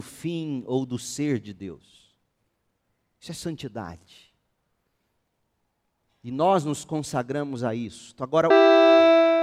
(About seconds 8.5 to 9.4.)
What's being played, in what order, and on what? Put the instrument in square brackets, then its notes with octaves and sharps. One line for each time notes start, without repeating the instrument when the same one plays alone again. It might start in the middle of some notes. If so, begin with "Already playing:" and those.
Already playing: [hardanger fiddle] E4 [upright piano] G4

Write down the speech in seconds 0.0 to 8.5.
fim ou do ser de Deus. Isso é santidade. E nós nos consagramos a isso. Agora,